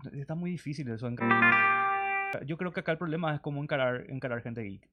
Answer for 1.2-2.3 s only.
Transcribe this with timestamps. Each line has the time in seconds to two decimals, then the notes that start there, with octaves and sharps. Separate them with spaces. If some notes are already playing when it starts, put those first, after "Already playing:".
Already playing: A#2 G3 C4
1.31 G4
1.42 F4
1.52 G4